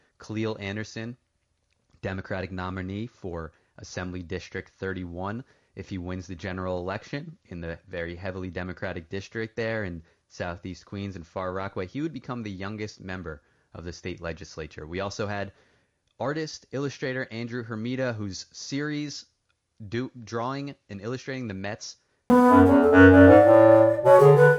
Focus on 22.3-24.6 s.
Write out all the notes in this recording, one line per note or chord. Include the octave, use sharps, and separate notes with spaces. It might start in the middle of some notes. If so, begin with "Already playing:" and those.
Already playing: B3
F#2
E2 C#4
A4
F#2
B4
F#2 D5
G#2
A2
B2 C#5
D3 G#4
D3 B4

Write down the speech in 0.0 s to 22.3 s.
Khalil Anderson, Democratic nominee for Assembly District 31 if he wins the general election in the very heavily Democratic district there in Southeast Queens and Far Rockaway, he would become the youngest member of the state legislature. We also had artist, illustrator Andrew Hermida, whose series do, drawing and illustrating the Mets